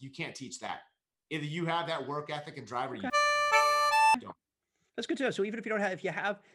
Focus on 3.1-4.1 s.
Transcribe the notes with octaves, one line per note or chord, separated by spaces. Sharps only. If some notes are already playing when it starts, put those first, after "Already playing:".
D5
A4 D5
A5